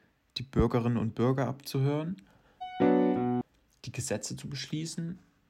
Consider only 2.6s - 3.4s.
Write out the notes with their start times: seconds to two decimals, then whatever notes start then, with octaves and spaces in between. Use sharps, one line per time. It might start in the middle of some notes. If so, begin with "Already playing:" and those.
Already playing: F#5
2.80 F#3 B3 D4
3.16 B2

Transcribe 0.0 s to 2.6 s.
Die Bürgerinnen und Bürger abzuhören?